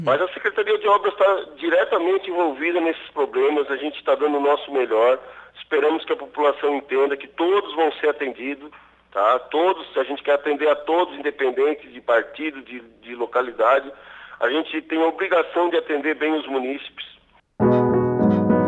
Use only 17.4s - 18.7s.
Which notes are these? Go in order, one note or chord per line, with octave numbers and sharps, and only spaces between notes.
B2 G#3 B3 F#4
B2 G#3 B3 F#4
G#2 F#3 B3 D#4
F#3 B3 D#4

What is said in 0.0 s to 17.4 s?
Mas a Secretaria de Obras está diretamente envolvida nesses problemas, a gente está dando o nosso melhor, esperamos que a população entenda que todos vão ser atendidos, tá? Todos, a gente quer atender a todos, independente de partido, de, de localidade. A gente tem a obrigação de atender bem os munícipes.